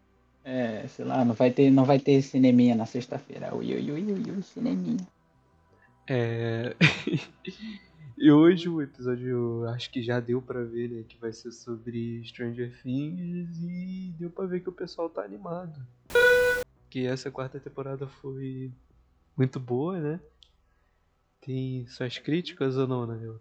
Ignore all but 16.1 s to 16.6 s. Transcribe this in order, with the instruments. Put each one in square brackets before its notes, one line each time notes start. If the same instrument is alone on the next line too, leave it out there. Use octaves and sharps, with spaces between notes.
[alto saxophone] B4